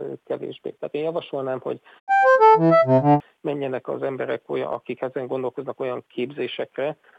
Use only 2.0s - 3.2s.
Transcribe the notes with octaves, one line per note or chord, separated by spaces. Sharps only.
G5
C5
A4
E3
E5
C3
D3